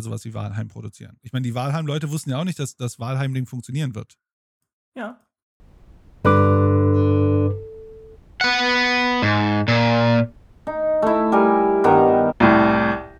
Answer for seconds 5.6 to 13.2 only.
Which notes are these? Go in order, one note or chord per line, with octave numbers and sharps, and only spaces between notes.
G2 D3 B4 D6
B3 F#5
G#2
A#2
D#4
A3 E4
G3 A#4 G#5
G2 D#3 B3 A#5
C2 A2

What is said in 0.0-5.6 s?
sowas wie Wahlheim produzieren. Ich meine, die Wahlheim-Leute wussten ja auch nicht, dass das Wahlheim-Ding funktionieren wird. Ja.